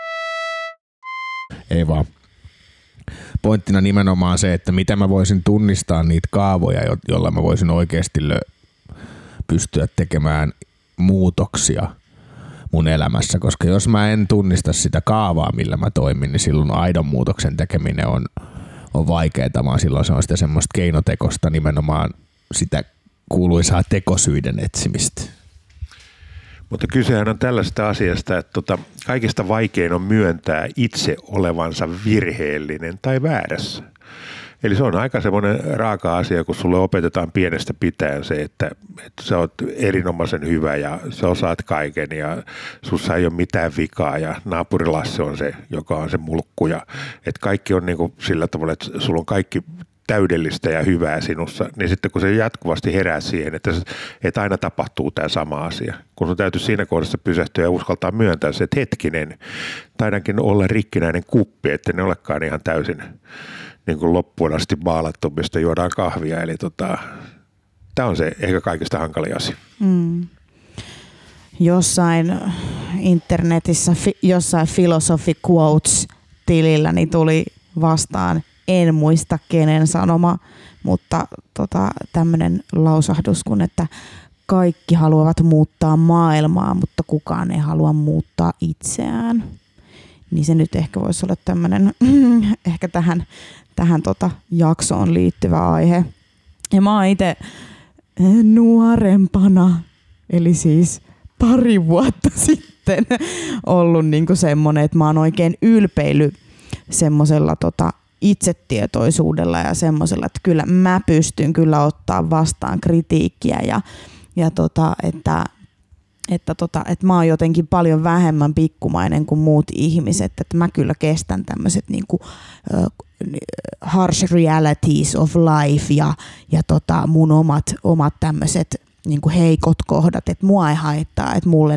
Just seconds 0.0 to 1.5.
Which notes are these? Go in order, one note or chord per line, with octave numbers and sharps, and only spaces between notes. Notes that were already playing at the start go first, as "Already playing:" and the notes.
Already playing: E5
C6